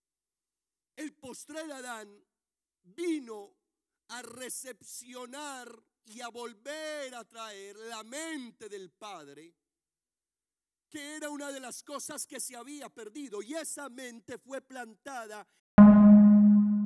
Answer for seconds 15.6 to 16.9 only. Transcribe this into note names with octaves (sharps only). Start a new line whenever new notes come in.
G#3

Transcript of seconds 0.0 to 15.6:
El postrer Adán vino a recepcionar y a volver a traer la mente del Padre que era una de las cosas que se había perdido y esa mente fue plantada